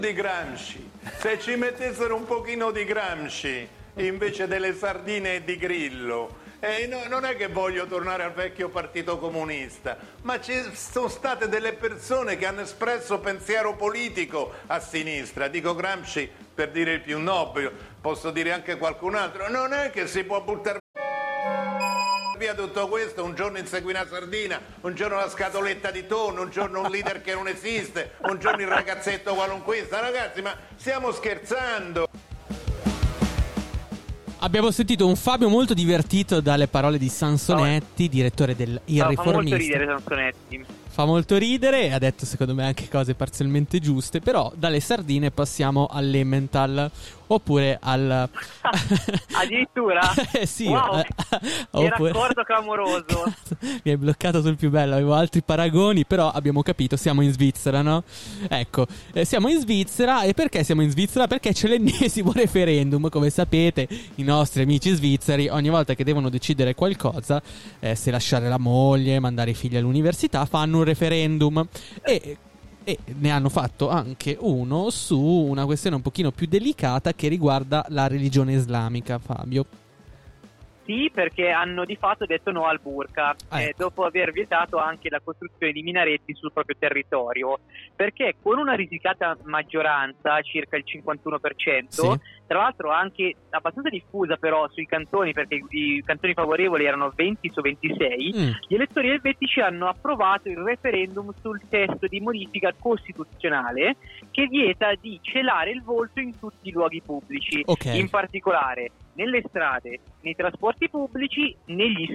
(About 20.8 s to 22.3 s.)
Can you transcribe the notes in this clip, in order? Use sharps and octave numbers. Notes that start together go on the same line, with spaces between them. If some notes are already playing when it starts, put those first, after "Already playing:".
C#5 D5 G#5
G3 C5
B5 D#7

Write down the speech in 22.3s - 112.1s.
via tutto questo, un giorno insegui una sardina, un giorno la scatoletta di tonno, un giorno un leader che non esiste, un giorno il ragazzetto qualunquista. Ragazzi, ma stiamo scherzando. Abbiamo sentito un Fabio molto divertito dalle parole di Sansonetti, direttore del Il no, Riformista. Fa molto ridere Sansonetti. Fa molto ridere e ha detto secondo me anche cose parzialmente giuste, però dalle sardine passiamo all'Emmental. Oppure al... Addirittura? eh sì. Wow, eh, oppure... raccordo clamoroso. Mi hai bloccato sul più bello, avevo altri paragoni, però abbiamo capito, siamo in Svizzera, no? Ecco, eh, siamo in Svizzera e perché siamo in Svizzera? Perché c'è l'ennesimo referendum, come sapete, i nostri amici svizzeri ogni volta che devono decidere qualcosa, eh, se lasciare la moglie, mandare i figli all'università, fanno un referendum. E e ne hanno fatto anche uno su una questione un pochino più delicata che riguarda la religione islamica, Fabio. Sì, perché hanno di fatto detto no al burka, ah, eh, ecco. dopo aver vietato anche la costruzione di minaretti sul proprio territorio, perché con una risicata maggioranza, circa il 51%, sì. Tra l'altro anche abbastanza diffusa però sui cantoni, perché i cantoni favorevoli erano 20 su 26, mm. gli elettori elvetici hanno approvato il referendum sul testo di modifica costituzionale che vieta di celare il volto in tutti i luoghi pubblici, okay. in particolare nelle strade, nei trasporti pubblici, negli